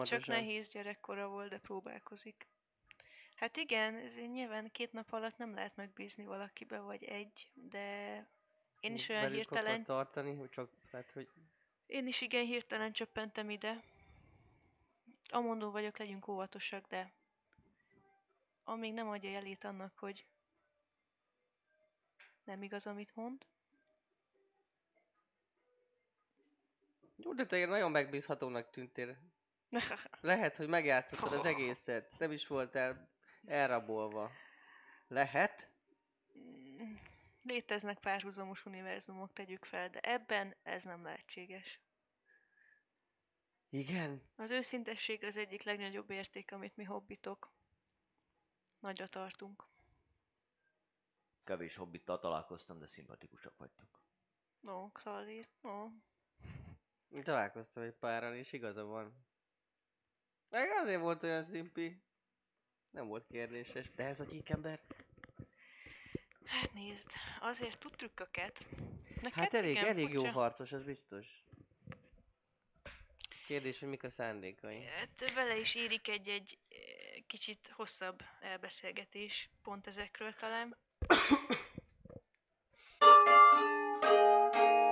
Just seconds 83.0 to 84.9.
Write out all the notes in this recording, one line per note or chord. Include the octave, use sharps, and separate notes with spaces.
D4 G#4 A#4 D5
D5 F5
D4
G#4
A#3 D#4 G#4 D#5 G5
A#3 D#4 G#4